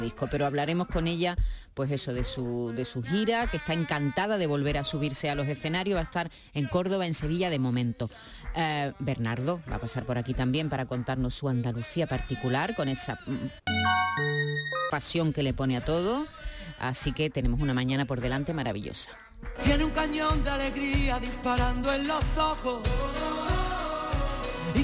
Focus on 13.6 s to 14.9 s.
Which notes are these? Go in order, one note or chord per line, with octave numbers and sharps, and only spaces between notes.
F#2 A3 F#5
A#5 C#6 G6
D3 A4 A#6
C5 D#6